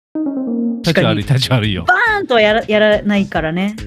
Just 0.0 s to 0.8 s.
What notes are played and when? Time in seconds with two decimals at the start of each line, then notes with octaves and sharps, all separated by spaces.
0.15 D#4
0.26 C#4
0.37 C4
0.47 A#3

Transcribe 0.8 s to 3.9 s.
立ち悪い立ち悪いよ。バーンとはやらやらないからね。